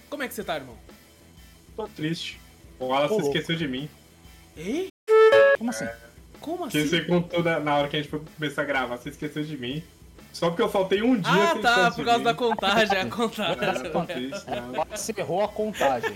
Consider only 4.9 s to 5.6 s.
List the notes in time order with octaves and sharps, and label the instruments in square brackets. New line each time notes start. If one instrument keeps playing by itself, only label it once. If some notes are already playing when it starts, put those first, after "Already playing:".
[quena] A4
[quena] A4 [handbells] C#5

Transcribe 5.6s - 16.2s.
Como assim? Como Que assim? você contou na, na hora que a gente foi começar a gravar, você esqueceu de mim. Só porque eu faltei um dia. Ah, tá, por causa da contagem, a É, contagem. né? Você errou a contagem.